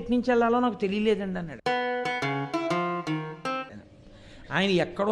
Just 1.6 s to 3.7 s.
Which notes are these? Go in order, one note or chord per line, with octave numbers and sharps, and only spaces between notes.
B3
B3
C#3
E4
F3
D#3
C4